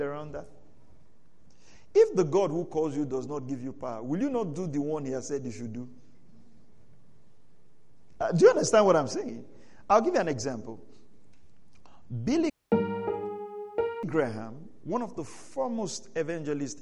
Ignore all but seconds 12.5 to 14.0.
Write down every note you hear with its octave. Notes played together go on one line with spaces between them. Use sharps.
G#2 G3 A#4
G#4
A#4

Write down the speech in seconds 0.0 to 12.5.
around that? If the God who calls you does not give you power, will you not do the one He has said you should do? Uh, do you understand what I'm saying? I'll give you an example. Billy